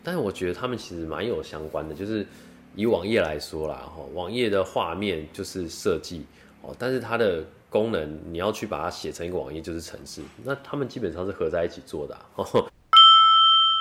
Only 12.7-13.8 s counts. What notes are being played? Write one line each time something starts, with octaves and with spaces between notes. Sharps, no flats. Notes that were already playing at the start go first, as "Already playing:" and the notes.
E6 G7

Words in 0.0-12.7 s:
但是我觉得他们其实蛮有相关的，就是以网页来说啦，哈，网页的画面就是设计。哦，但是它的功能你要去把它写成一个网页，就是程式，那他们基本上是合在一起做的，哦，